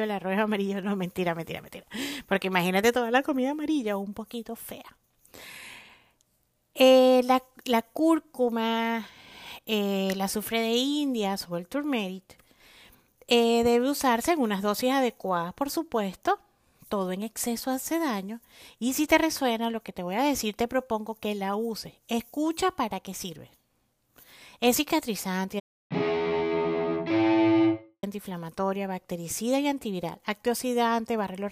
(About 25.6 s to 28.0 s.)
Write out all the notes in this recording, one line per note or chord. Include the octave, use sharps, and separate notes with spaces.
E3 B3 G#4
E4 C#5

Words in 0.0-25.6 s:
el arroz es amarillo. No, mentira, mentira, mentira. Porque imagínate toda la comida amarilla, un poquito fea. Eh, la, la, cúrcuma, eh, el azufre de indias o el turmeric eh, debe usarse en unas dosis adecuadas, por supuesto. Todo en exceso hace daño. Y si te resuena lo que te voy a decir, te propongo que la uses. Escucha para qué sirve. Es cicatrizante,